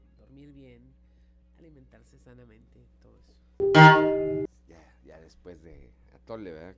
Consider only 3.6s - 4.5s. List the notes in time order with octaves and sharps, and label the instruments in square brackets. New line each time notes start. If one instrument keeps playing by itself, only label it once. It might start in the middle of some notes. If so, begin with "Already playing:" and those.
Already playing: [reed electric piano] G4
[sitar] D#3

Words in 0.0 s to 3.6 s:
dormir bien, alimentarse sanamente, todo eso.